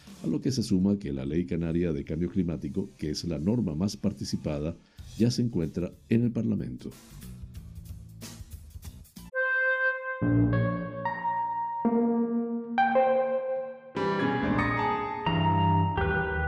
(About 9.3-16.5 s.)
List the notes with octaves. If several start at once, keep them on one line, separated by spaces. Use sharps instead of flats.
C5
A#1
C#5
A#5
A#3
G5
C5
E3 G3
B2 C#4 G#4 G#6
E1 A#1 G#3 C4 D4 D5
A#5 D#6 A6 A#6 C#7
G#4 A5
G2 E3 A#5
D#2 G4 B4